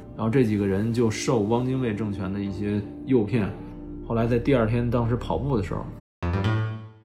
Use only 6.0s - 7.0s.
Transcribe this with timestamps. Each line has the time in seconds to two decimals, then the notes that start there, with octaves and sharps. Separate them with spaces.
6.23 F2
6.33 G2
6.44 A2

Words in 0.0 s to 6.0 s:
然后这几个人就受汪精卫政权的一些诱骗，后来在第二天当时跑步的时候，